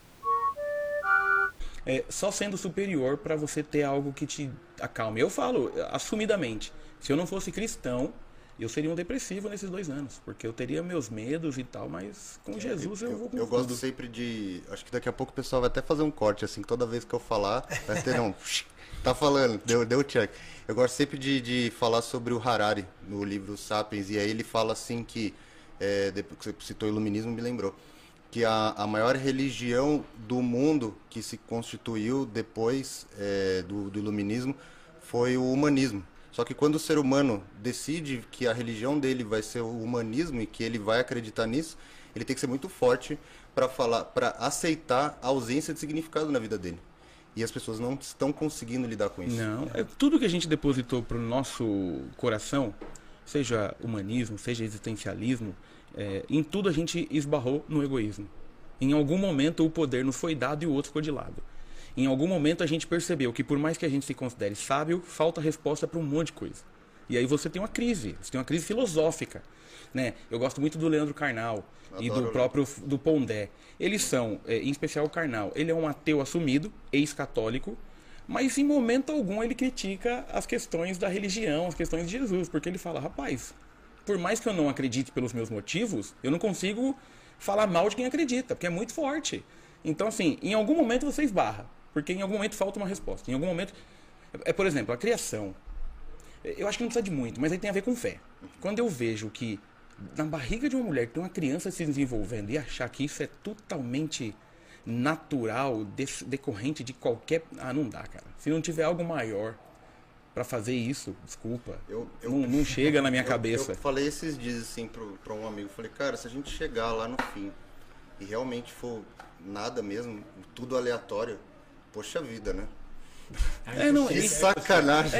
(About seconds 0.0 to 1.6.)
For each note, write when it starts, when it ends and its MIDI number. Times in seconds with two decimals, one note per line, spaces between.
0.24 0.47 70
0.24 0.47 85
0.55 0.99 74
1.03 1.44 67
1.03 1.44 86
1.03 1.44 89
1.03 1.44 90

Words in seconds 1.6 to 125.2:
É, só sendo superior para você ter algo que te acalme. Eu falo assumidamente, se eu não fosse cristão, eu seria um depressivo nesses dois anos, porque eu teria meus medos e tal, mas com Jesus eu, eu vou com Eu gosto sempre de. Acho que daqui a pouco o pessoal vai até fazer um corte, assim, toda vez que eu falar, vai ter um. tá falando, deu, deu check. Eu gosto sempre de, de falar sobre o Harari no livro Sapiens, e aí ele fala assim que. É, depois que você citou o iluminismo, me lembrou. Que a, a maior religião do mundo que se constituiu depois é, do, do iluminismo foi o humanismo só que quando o ser humano decide que a religião dele vai ser o humanismo e que ele vai acreditar nisso, ele tem que ser muito forte para falar, para aceitar a ausência de significado na vida dele. E as pessoas não estão conseguindo lidar com isso. Não, é tudo que a gente depositou para o nosso coração, seja humanismo, seja existencialismo, é, em tudo a gente esbarrou no egoísmo. Em algum momento o poder nos foi dado e o outro ficou de lado. Em algum momento a gente percebeu que por mais que a gente se considere sábio, falta resposta para um monte de coisa. E aí você tem uma crise, você tem uma crise filosófica. Né? Eu gosto muito do Leandro Carnal Adoro, e do próprio do Pondé. Eles são, é, em especial o Carnal, ele é um ateu assumido, ex-católico, mas em momento algum ele critica as questões da religião, as questões de Jesus, porque ele fala, rapaz, por mais que eu não acredite pelos meus motivos, eu não consigo falar mal de quem acredita, porque é muito forte. Então, assim, em algum momento você esbarra. Porque em algum momento falta uma resposta. Em algum momento. É, por exemplo, a criação. Eu acho que não precisa de muito, mas aí tem a ver com fé. Quando eu vejo que na barriga de uma mulher tem uma criança se desenvolvendo e achar que isso é totalmente natural, decorrente de qualquer. Ah, não dá, cara. Se não tiver algo maior para fazer isso, desculpa. Eu, eu, não, não, chega na minha eu, cabeça. Eu falei esses dias assim para um amigo, falei, cara, se a gente chegar lá no fim e realmente for nada mesmo, tudo aleatório, Poxa vida, né? É, não, que sacanagem.